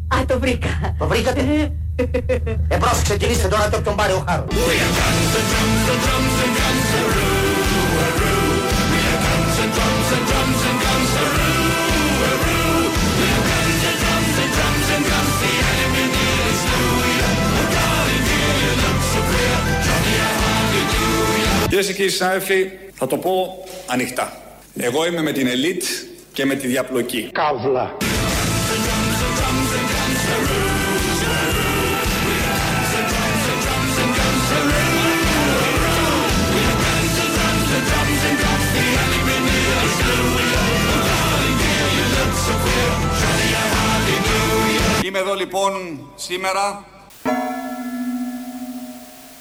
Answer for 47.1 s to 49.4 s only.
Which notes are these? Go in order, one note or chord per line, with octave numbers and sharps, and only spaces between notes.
B3 C4 D#5 F#5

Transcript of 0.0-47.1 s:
Α, το βρήκα. Το βρήκατε; Εμπρός ξεκινήστε τώρα και όποιον πάρει ο χάρος. Κυρίες και κύριοι συνάδελφοι, θα το πω ανοιχτά. Εγώ είμαι με την ελίτ και με τη διαπλοκή. Καύλα. Είμαι εδώ λοιπόν σήμερα